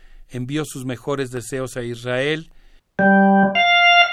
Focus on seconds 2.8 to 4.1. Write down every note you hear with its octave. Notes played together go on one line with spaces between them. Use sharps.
G3
F5